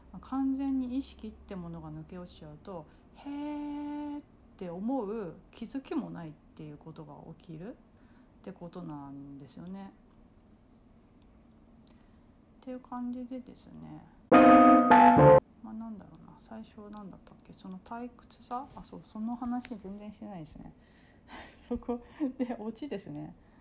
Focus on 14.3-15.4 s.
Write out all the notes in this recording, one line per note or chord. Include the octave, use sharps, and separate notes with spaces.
B3 C4 D#4 F5 D#6
B3 F5 G#5 A5
C#2 D3 C5 A5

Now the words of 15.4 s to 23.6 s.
まあなんだろうな。最初何だったっけ？その退屈さ？あそう。その話全然してないですね。そこでオチですね。